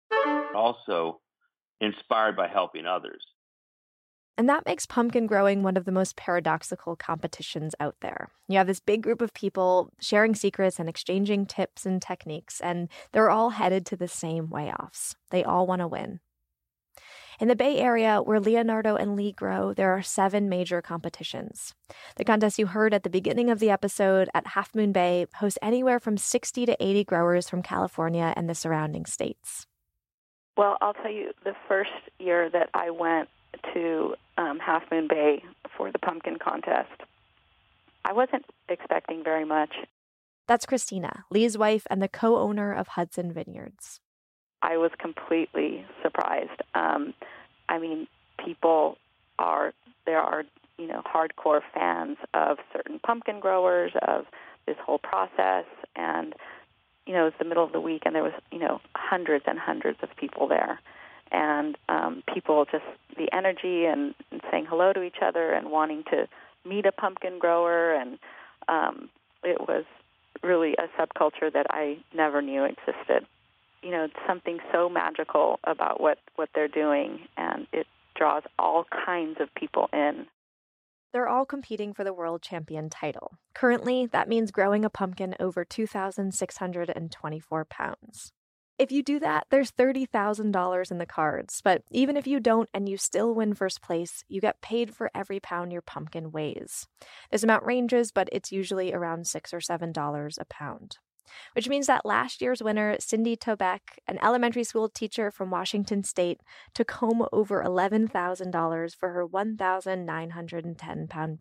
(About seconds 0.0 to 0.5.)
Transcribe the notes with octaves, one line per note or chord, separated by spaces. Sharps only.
A4
C#5
D4